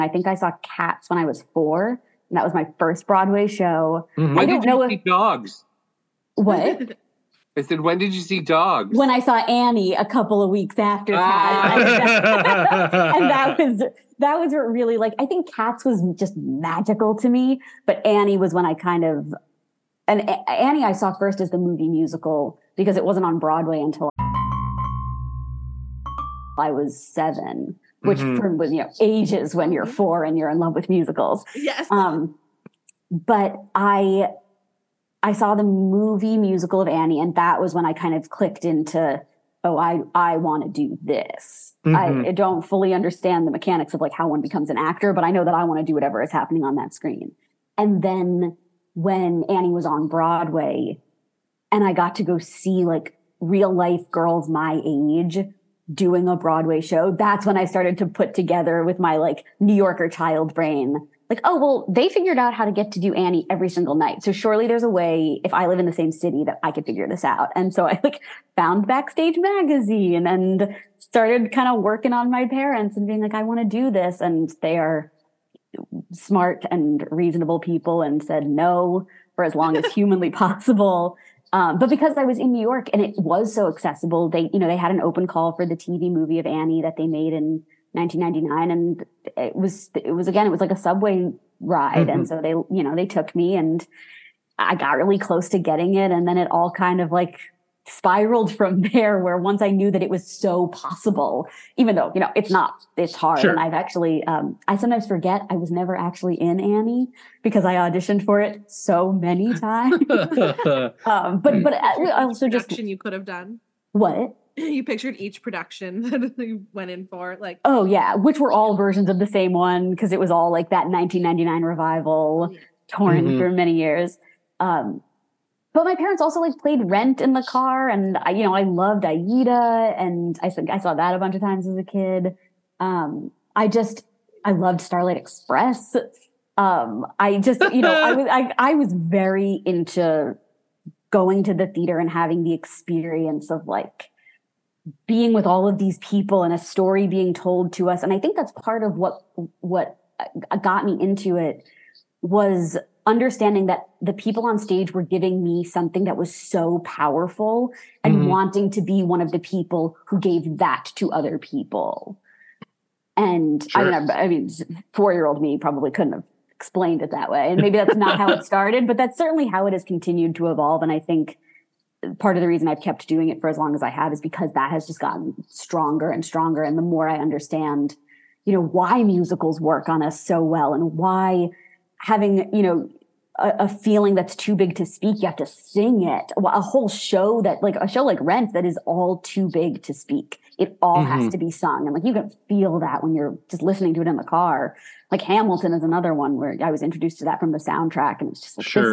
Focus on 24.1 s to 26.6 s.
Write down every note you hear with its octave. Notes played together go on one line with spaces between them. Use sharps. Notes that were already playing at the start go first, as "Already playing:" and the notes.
C2 B2 G3 B3 B5
C6
C#6
C6
C#6
C#6
D6